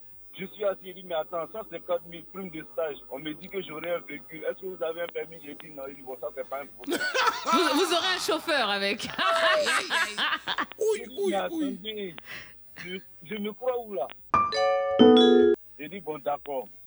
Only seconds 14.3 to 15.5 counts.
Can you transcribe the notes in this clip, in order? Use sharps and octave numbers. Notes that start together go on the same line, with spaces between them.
D6
A4 C#5 F#5
B3 D#4 A4
F4 G#4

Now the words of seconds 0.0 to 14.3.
Je suis assis, il dit, mais attends, 150 000 primes de stage. On me dit que j'aurai un véhicule. Est-ce que vous avez un permis? J'ai dit non. Il dit, bon, ça, c'est pas un problème. Vous, vous aurez un chauffeur avec. oui, oui, oui. Je, je me crois où là?